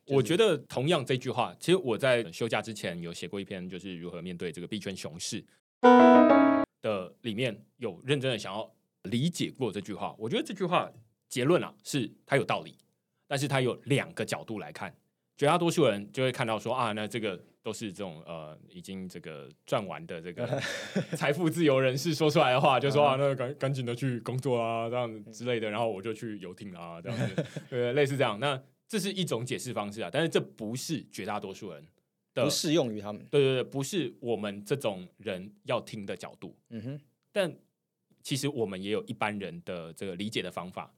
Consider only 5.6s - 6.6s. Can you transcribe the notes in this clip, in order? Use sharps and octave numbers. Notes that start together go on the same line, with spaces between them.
B3 A#4
E4
D#4
C#4